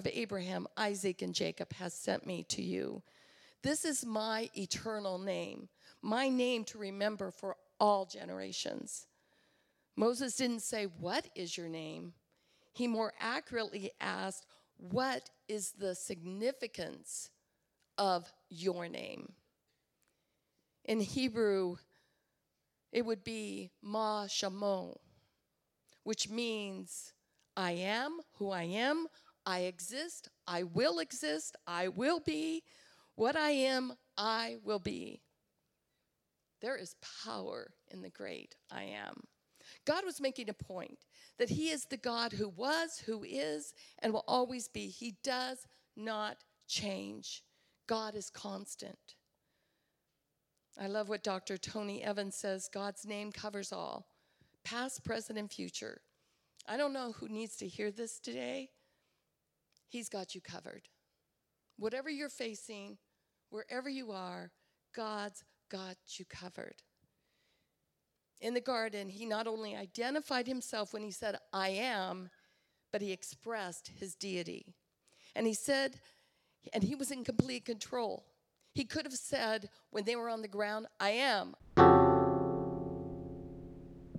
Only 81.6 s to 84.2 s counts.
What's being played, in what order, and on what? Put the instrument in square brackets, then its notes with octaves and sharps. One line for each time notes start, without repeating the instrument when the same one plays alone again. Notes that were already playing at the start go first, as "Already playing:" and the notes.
[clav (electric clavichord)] F2 C#3 F#4 G4 A4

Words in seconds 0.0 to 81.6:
of Abraham, Isaac, and Jacob, has sent me to you. This is my eternal name, my name to remember for all generations. Moses didn't say, What is your name? He more accurately asked, What is the significance of your name? In Hebrew, it would be Ma Shamo, which means I am who I am, I exist, I will exist, I will be, what I am, I will be. There is power in the great I am. God was making a point that He is the God who was, who is, and will always be. He does not change. God is constant. I love what Dr. Tony Evans says God's name covers all, past, present, and future. I don't know who needs to hear this today. He's got you covered. Whatever you're facing, wherever you are, God's got you covered. In the garden, he not only identified himself when he said, I am, but he expressed his deity. And he said, and he was in complete control. He could have said, when they were on the ground, I am,